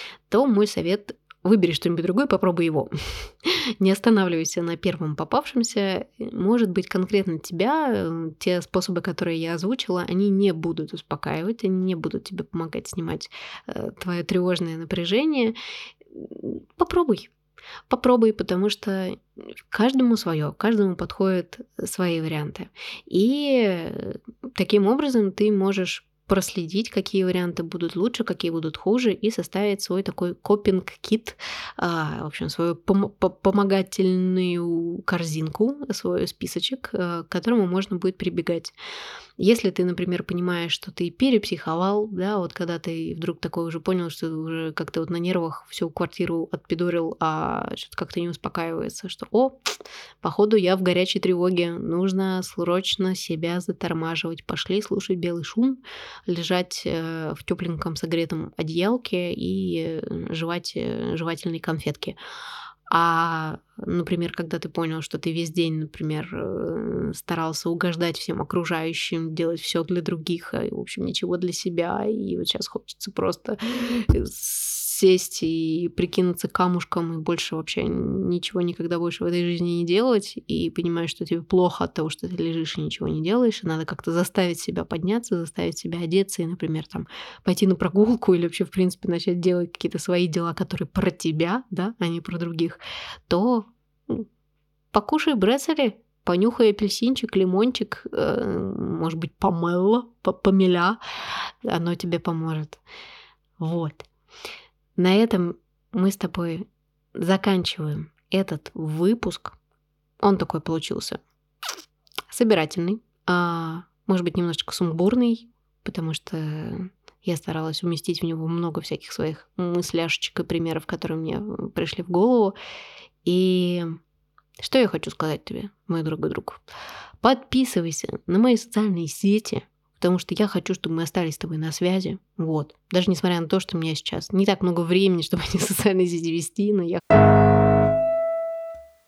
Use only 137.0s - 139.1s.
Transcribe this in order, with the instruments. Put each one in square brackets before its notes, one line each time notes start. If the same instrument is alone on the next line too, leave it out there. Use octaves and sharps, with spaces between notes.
[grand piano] G#1 G#2 D#3 E5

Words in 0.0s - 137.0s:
то мой совет Выбери что-нибудь другое, попробуй его. Не останавливайся на первом попавшемся. Может быть, конкретно тебя, э, те способы, которые я озвучила, они не будут успокаивать, они не будут тебе помогать снимать э, твое тревожное напряжение. Попробуй. Попробуй, потому что каждому свое, каждому подходят свои варианты. И таким образом ты можешь проследить, какие варианты будут лучше, какие будут хуже, и составить свой такой копинг-кит, а, в общем, свою пом- помогательную корзинку, свой списочек, э, к которому можно будет прибегать. Если ты, например, понимаешь, что ты перепсиховал, да, вот когда ты вдруг такой уже понял, что уже как-то вот на нервах всю квартиру отпидорил, а что-то как-то не успокаивается, что, о, походу я в горячей тревоге, нужно срочно себя затормаживать. Пошли слушать белый шум, лежать э, в тепленьком согретом одеялке и жевать э, жевательные конфетки. А, например, когда ты понял, что ты весь день, например, э, старался угождать всем окружающим, делать все для других, а, в общем, ничего для себя, и вот сейчас хочется просто сесть и прикинуться камушком и больше вообще ничего никогда больше в этой жизни не делать, и понимаешь, что тебе плохо от того, что ты лежишь и ничего не делаешь, и надо как-то заставить себя подняться, заставить себя одеться и, например, там пойти на прогулку или вообще, в принципе, начать делать какие-то свои дела, которые про тебя, да, а не про других, то ну, покушай брецели, понюхай апельсинчик, лимончик, э, может быть, помело, помеля, оно тебе поможет. Вот. На этом мы с тобой заканчиваем этот выпуск. Он такой получился собирательный, а, может быть, немножечко сумбурный, потому что я старалась уместить в него много всяких своих мысляшечек и примеров, которые мне пришли в голову. И что я хочу сказать тебе, мой дорогой друг? Подписывайся на мои социальные сети, потому что я хочу, чтобы мы остались с тобой на связи. Вот. Даже несмотря на то, что у меня сейчас не так много времени, чтобы эти социальные сети вести, но я